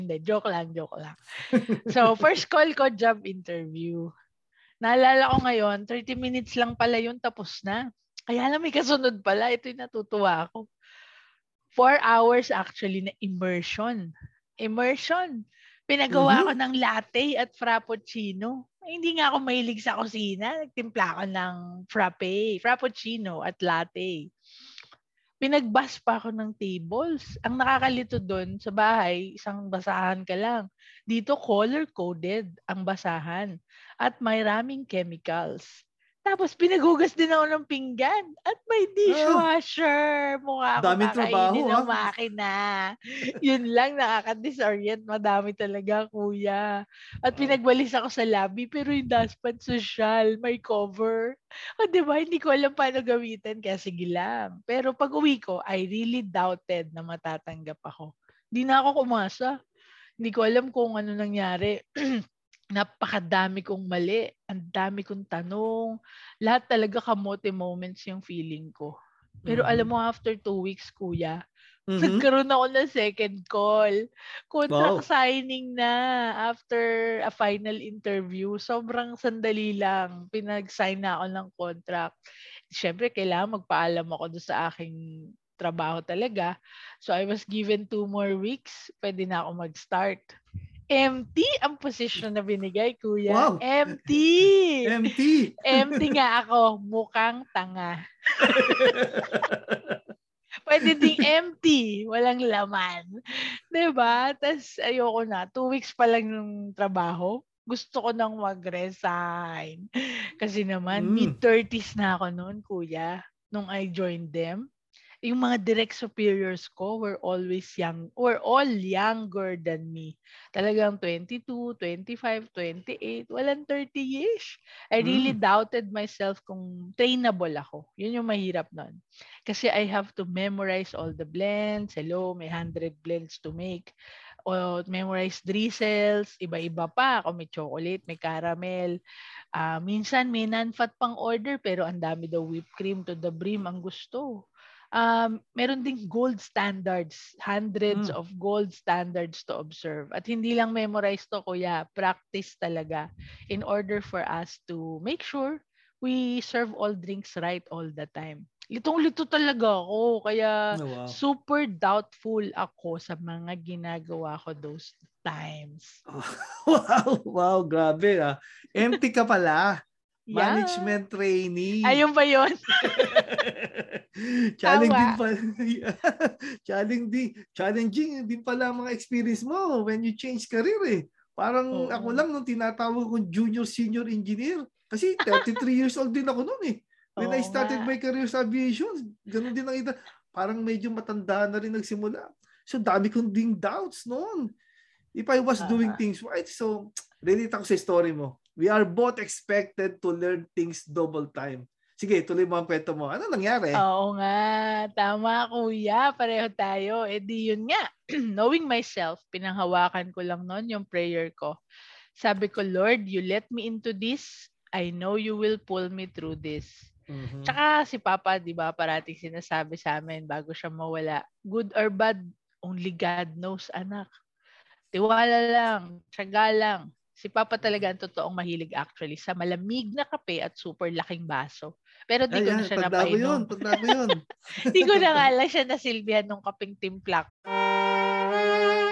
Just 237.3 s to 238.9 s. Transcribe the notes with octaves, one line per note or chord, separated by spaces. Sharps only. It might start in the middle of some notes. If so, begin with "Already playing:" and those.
G3 A#4
G#3 G#4